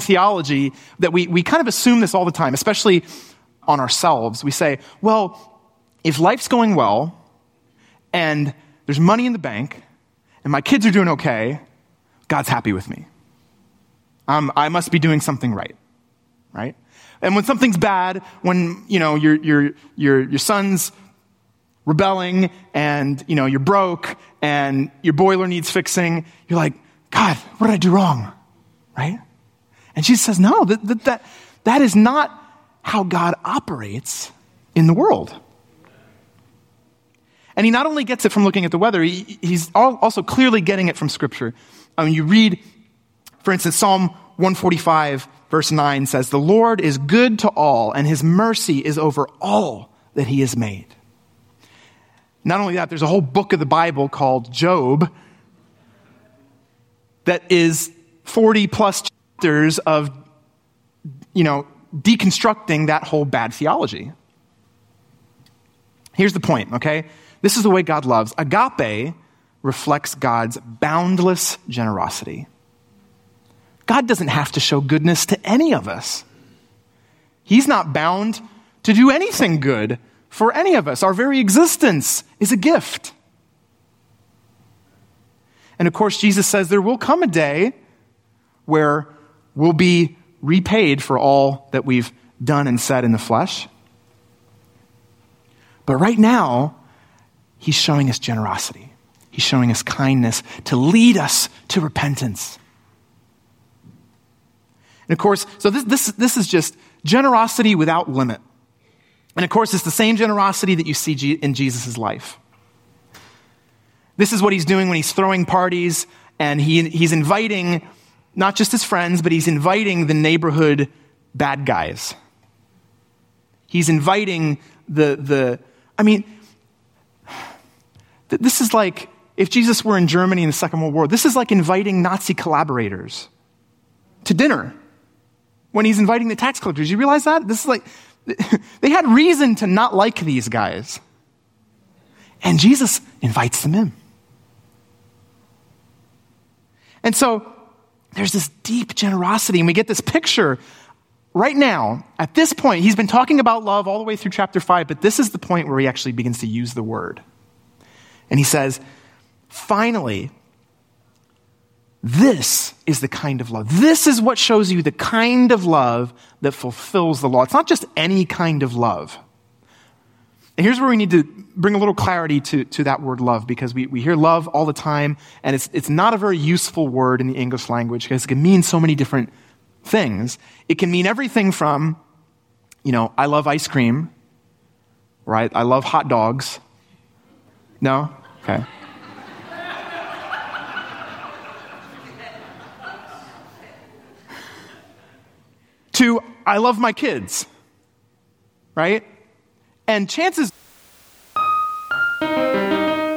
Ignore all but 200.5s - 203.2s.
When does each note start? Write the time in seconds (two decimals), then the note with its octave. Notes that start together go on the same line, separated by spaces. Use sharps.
201.36 D#6
201.91 F6
202.21 D#4
202.37 C4
202.54 G3
202.71 D#4
202.88 D#4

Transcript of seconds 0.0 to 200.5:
theology that we, we kind of assume this all the time, especially on ourselves. We say, well, if life's going well and there's money in the bank and my kids are doing okay, God's happy with me. Um, I must be doing something right, right? And when something's bad, when, you know, your, your, your, your son's rebelling and, you know, you're broke and your boiler needs fixing, you're like, God, what did I do wrong? Right? And Jesus says, no, that, that, that, that is not how God operates in the world. And he not only gets it from looking at the weather, he, he's also clearly getting it from Scripture. I mean, you read, for instance, Psalm 145, verse 9 says, The Lord is good to all, and his mercy is over all that he has made. Not only that, there's a whole book of the Bible called Job that is 40 plus chapters of, you know, deconstructing that whole bad theology. Here's the point, okay? This is the way God loves. Agape reflects God's boundless generosity. God doesn't have to show goodness to any of us. He's not bound to do anything good for any of us. Our very existence is a gift. And of course, Jesus says there will come a day where we'll be repaid for all that we've done and said in the flesh. But right now, he's showing us generosity. He's showing us kindness to lead us to repentance. And of course, so this, this, this is just generosity without limit. And of course, it's the same generosity that you see in Jesus' life. This is what he's doing when he's throwing parties and he, he's inviting not just his friends, but he's inviting the neighborhood bad guys. He's inviting the, the I mean, this is like if Jesus were in Germany in the Second World War, this is like inviting Nazi collaborators to dinner when he's inviting the tax collectors. You realize that? This is like, they had reason to not like these guys. And Jesus invites them in. And so there's this deep generosity, and we get this picture right now, at this point. He's been talking about love all the way through chapter 5, but this is the point where he actually begins to use the word. And he says, finally, this is the kind of love. This is what shows you the kind of love that fulfills the law. It's not just any kind of love. And here's where we need to bring a little clarity to, to that word love because we, we hear love all the time, and it's, it's not a very useful word in the English language because it can mean so many different things. It can mean everything from, you know, I love ice cream, right? I love hot dogs. No? Okay. To I love my kids, right? And chances